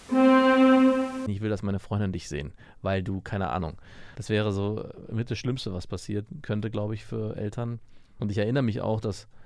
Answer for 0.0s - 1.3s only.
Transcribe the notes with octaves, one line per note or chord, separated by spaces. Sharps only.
C4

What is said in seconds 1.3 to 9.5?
nicht will, dass meine Freunde dich sehen, weil du, keine Ahnung. Das wäre so mit das Schlimmste, was passiert könnte, glaube ich, für Eltern. Und ich erinnere mich auch, dass